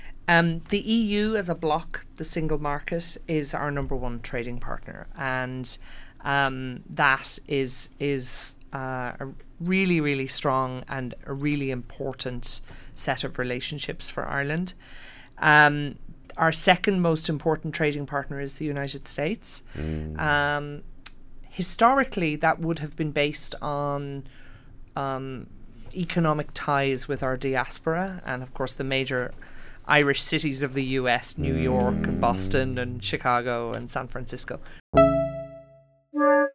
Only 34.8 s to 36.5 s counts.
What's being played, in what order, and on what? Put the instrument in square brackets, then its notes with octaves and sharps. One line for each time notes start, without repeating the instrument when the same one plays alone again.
[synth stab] A1 C#3 E5
[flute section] D4 C#5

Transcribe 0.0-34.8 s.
Um, the EU as a bloc, the single market, is our number one trading partner, and um, that is is uh, a really really strong and a really important set of relationships for Ireland. Um, our second most important trading partner is the United States. Um, historically, that would have been based on um, economic ties with our diaspora, and of course, the major Irish cities of the US New York, and Boston, and Chicago, and San Francisco.